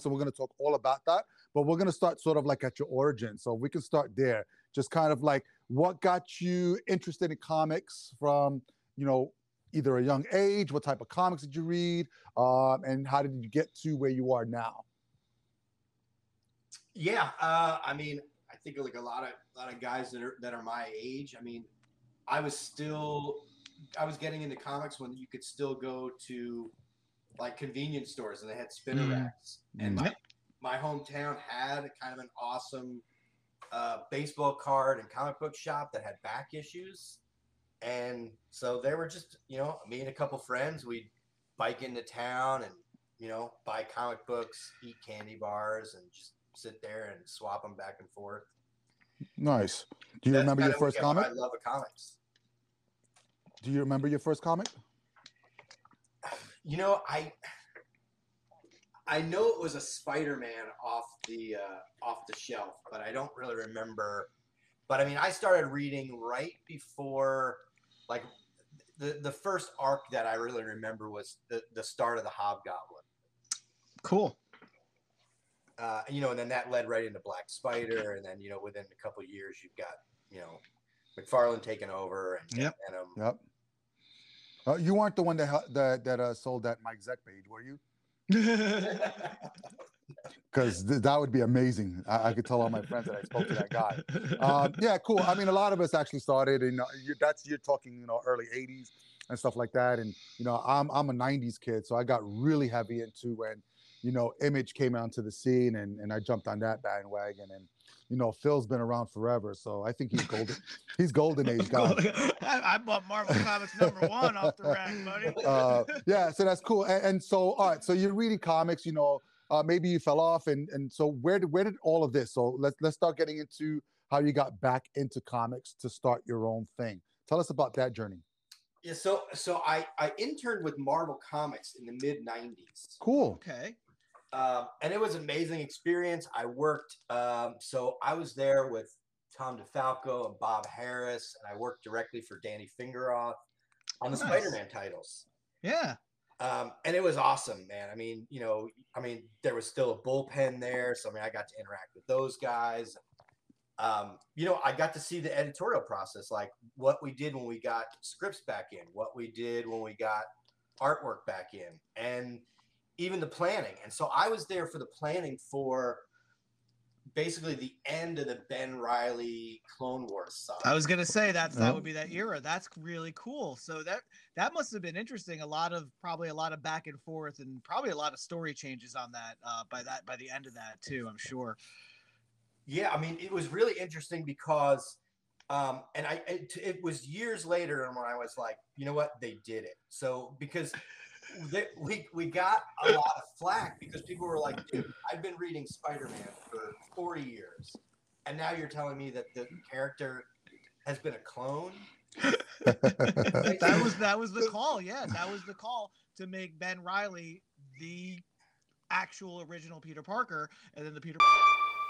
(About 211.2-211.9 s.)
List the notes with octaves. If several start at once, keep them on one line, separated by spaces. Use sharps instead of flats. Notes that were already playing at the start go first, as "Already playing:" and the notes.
Already playing: D6